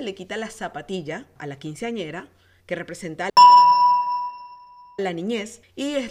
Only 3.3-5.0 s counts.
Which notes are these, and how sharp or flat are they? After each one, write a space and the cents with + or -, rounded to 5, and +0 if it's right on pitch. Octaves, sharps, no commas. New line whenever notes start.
B5 -10